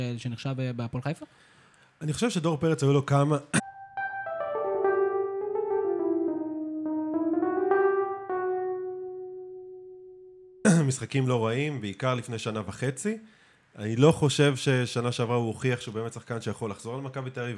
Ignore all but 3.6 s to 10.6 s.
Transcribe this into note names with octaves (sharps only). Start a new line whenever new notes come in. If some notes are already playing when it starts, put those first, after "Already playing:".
Already playing: G5
G5
E5
D5
A4
G4
F#4
G4
G#4
A4
G4
F4
E4
D#4
D#4
E4
F4
F#4
G4
G4
F#4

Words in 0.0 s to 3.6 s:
שנחשב אה, בהפועל חיפה? אני חושב שדור פרץ היו לו כמה